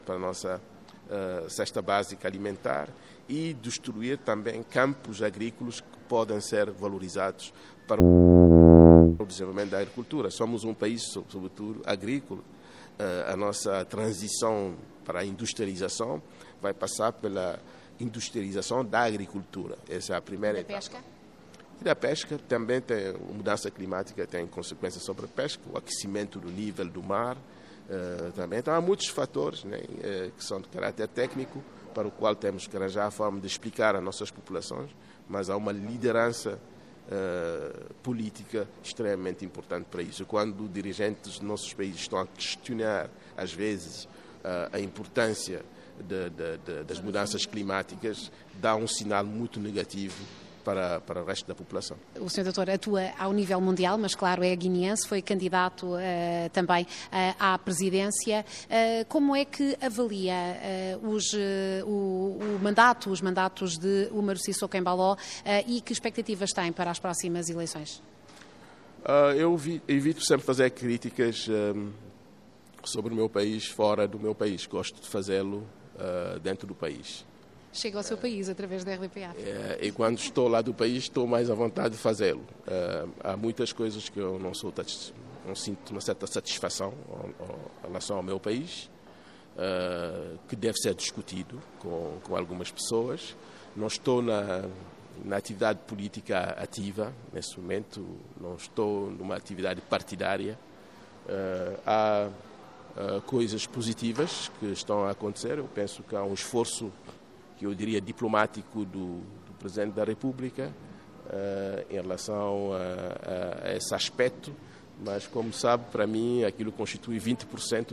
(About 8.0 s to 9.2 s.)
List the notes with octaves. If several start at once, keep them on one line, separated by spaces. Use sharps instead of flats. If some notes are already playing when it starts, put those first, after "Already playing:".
Already playing: F2
E2